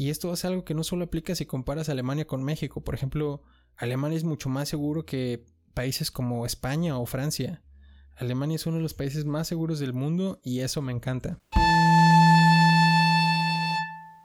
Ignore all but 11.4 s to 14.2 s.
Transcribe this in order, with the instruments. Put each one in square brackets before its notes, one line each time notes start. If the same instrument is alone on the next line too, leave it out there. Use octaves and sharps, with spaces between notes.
[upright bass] E3 [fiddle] A5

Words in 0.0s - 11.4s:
Y esto es algo que no solo aplica si comparas Alemania con México, por ejemplo, Alemania es mucho más seguro que países como España o Francia. Alemania es uno de los países más seguros del mundo y eso me encanta.